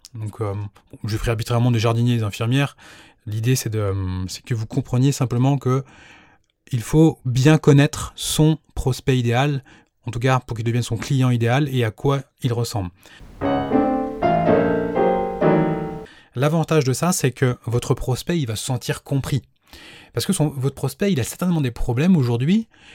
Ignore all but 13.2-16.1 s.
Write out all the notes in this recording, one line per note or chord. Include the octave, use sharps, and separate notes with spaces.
C#2 C#4 F#5
A3 C4 D4
A1 F4 F5
A#1 A#3 C#4 A4 D#5 E5
F#3 A#3 G4 G#4 C5
D#3 E3 F#3 A3 D5 D#5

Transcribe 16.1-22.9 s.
L'avantage de ça, c'est que votre prospect, il va se sentir compris. Parce que votre prospect, il a certainement des problèmes aujourd'hui